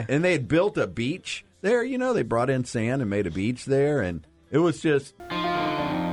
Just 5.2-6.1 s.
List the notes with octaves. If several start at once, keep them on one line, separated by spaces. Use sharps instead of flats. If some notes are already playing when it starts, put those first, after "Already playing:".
Already playing: F4
F3 D#4
F4
D3 D#4
F2 D4
D#4